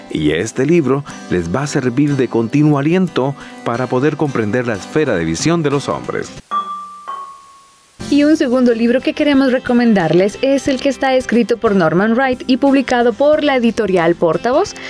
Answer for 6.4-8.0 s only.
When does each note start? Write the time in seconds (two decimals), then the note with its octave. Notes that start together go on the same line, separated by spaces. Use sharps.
6.51 D6
7.08 C#6